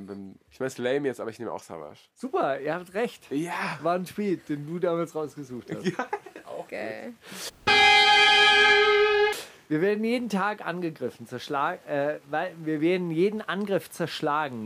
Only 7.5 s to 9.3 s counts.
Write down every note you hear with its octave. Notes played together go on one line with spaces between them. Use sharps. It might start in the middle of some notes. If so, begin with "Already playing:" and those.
G#4 G5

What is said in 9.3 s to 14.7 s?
Wir werden jeden Tag angegriffen, zerschlagen, äh, weil wir werden jeden Angriff zerschlagen.